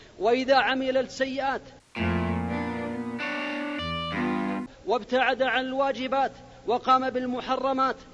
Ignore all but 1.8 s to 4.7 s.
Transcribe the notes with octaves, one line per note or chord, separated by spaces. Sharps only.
F2 A#2 A3 E4
B3 D4
B3
D4 C#5
E2 D5
G2 B3 F4